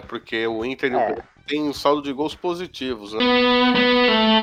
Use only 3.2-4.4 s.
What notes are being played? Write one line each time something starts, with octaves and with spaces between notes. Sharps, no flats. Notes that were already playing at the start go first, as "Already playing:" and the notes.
Already playing: B3
B3
A3